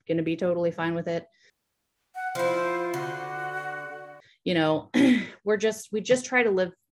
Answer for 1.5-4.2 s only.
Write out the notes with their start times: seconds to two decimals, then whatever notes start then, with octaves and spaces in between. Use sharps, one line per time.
2.15 F#5
2.35 F3 E4 C5
2.94 D3 F#4